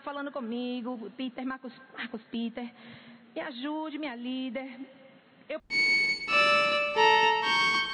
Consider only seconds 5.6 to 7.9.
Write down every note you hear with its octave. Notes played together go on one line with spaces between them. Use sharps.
C#7
D5 E6
A4 A#5
C#6 G6